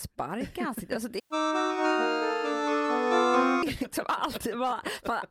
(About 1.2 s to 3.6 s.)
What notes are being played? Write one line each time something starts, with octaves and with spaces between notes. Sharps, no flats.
D#4 D6 E6
F#4 D6 E6
C#6 D#6
D#4
D#6 F6
A#3
A4
D4 D6 E6
A4 C#6 D#6
E6
B3 C#6 D#6
F4 D6 E6
C4 C#6 D#6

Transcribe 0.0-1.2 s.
spark i ansiktet. Alltså det